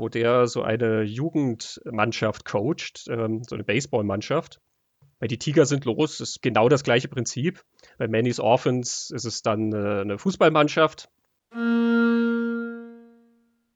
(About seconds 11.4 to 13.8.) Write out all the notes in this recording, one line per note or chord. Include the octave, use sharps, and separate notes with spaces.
A#3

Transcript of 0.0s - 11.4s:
wo der so eine Jugendmannschaft coacht, ähm, so eine Baseballmannschaft. Weil die Tiger sind los, ist genau das gleiche Prinzip. Bei Manny's Orphans ist es dann äh, eine Fußballmannschaft.